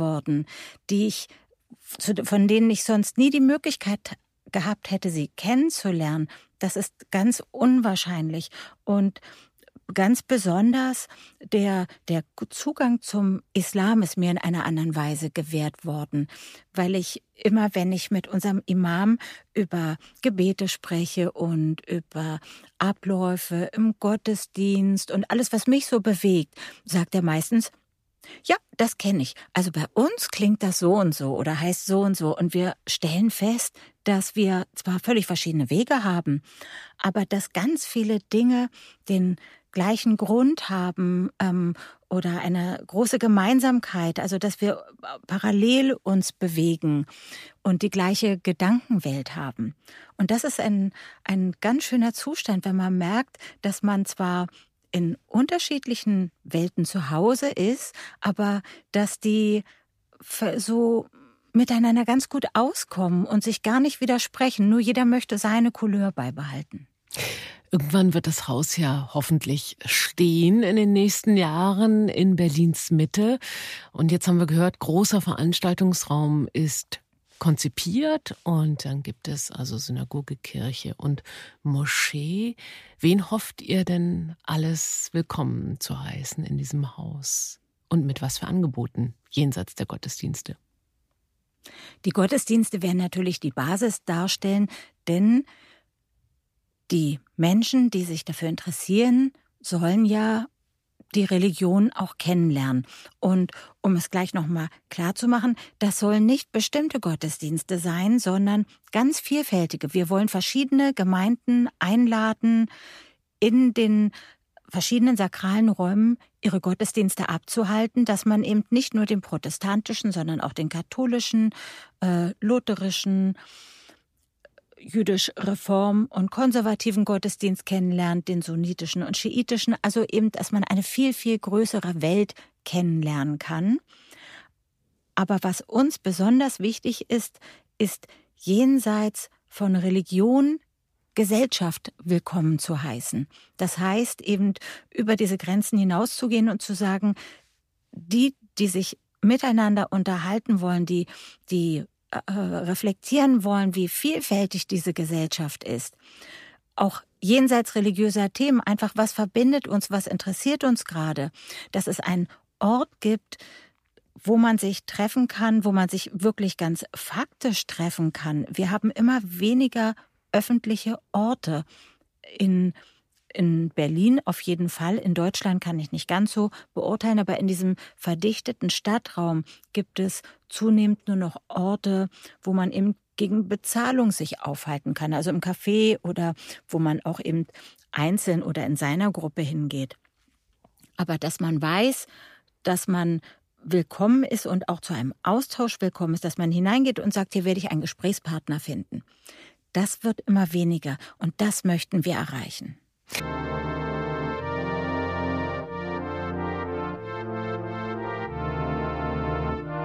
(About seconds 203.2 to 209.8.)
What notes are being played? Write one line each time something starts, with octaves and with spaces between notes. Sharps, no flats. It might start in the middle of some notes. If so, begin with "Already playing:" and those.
Already playing: D2 C3 D#3 A4 C5
F2 C3 D#3 A#4 D5
F2 D3 F3 A#4 D5
A4 C5
G4 A#4
F4 A4
A2 F3 A4 C5
A4 C5
A4 C5
G4 A#4
D2 C3 D#3 F4 A4
D#3 D4 F4